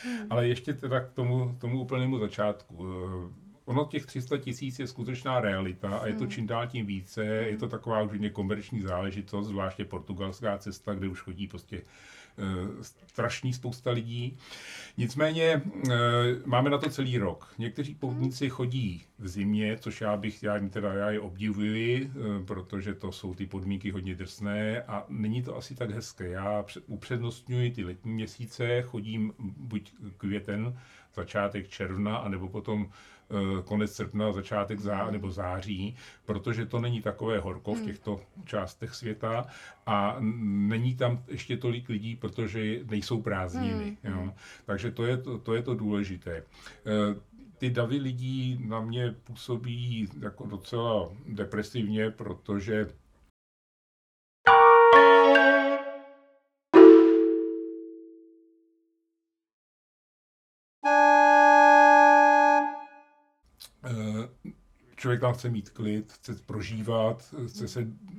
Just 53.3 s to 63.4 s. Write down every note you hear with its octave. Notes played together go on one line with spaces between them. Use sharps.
A#4 G5 B5 C#6 D6 F#6
C#4 E5 C#6 A6
G6 F7
E4 F#4 G4 A4
D4 G#5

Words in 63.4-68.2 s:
eh, člověk tam chce mít klid, chce prožívat, chce se